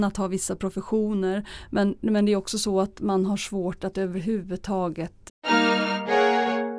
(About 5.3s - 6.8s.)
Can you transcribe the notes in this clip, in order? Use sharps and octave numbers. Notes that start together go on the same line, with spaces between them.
G3 A#3 D#4 F6
A#3 G#4 A#4 C#5 F#5